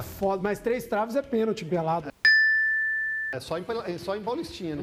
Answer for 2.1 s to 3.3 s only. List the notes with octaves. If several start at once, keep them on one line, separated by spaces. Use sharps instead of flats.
A6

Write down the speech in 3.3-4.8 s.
É só em, é só em Paulistinha, O né?